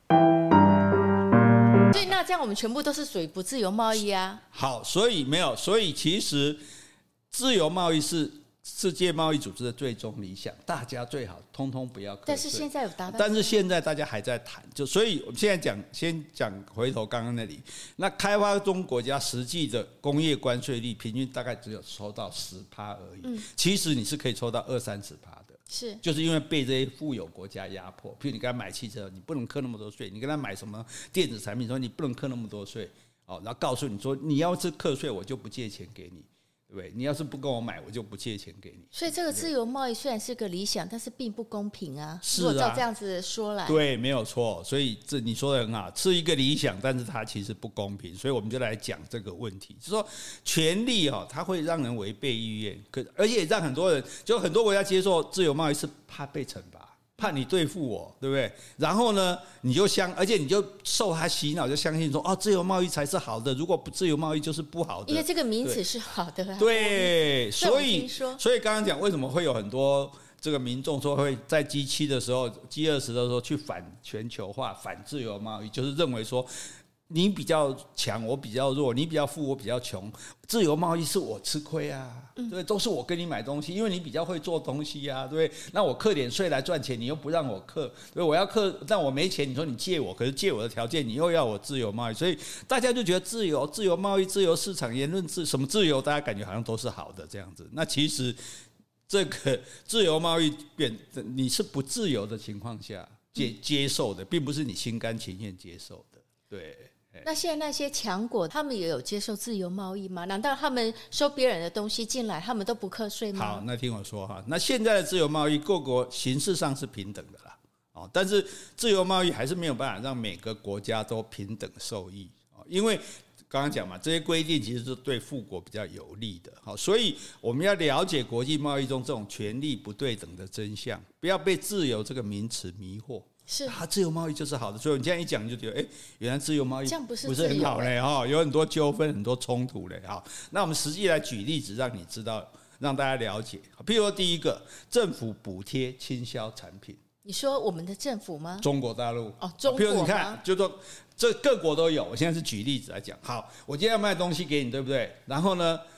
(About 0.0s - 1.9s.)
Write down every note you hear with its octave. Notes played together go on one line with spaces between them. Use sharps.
E3 G5
G2 A#5
G3
A#2
G3